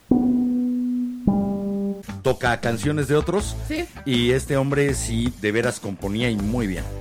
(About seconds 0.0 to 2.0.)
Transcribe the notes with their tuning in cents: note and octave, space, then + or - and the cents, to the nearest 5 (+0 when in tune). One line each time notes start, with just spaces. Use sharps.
B3 +5
G3 +25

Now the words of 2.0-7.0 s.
toca canciones de otros. Sí. Y este hombre sí, de veras componía y muy bien.